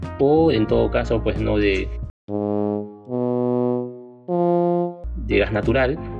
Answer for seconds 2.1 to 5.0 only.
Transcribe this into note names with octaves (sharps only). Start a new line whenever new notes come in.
G#2
B2
F3